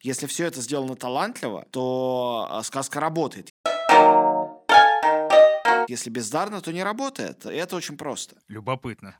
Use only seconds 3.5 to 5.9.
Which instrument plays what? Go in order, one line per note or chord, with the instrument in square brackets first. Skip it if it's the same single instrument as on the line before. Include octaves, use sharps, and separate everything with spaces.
[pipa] E5
D#3 F#3 A#3
A4 F5 G#5
D#3
G4 D#5
A#3 F#4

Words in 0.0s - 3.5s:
Если все это сделано талантливо, то а, сказка работает.